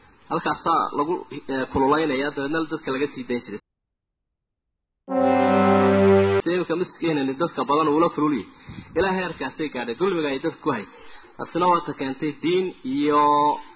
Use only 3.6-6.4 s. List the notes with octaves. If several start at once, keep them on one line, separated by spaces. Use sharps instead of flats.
G2 F#3 G3 C4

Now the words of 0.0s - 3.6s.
Halkaasaa lagu kululaynaya dabeedna dadka laga sii dayn jiray.